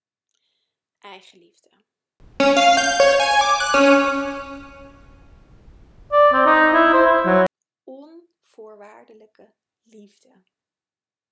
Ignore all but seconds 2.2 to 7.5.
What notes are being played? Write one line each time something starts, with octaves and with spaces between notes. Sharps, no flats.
C#4
F5
G6
C#5
G#5
D6
F#6
C#4
D5
C4
D#4
E4
C5
E4
F#3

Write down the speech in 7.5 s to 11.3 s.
Onvoorwaardelijke liefde.